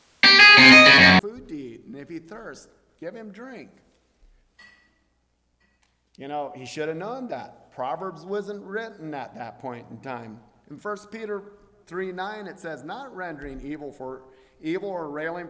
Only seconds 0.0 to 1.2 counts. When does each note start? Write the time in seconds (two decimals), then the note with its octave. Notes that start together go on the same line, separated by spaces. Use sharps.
0.24 G4
0.40 G#4
0.58 C3
0.72 D#5
0.86 C#3
0.98 F#2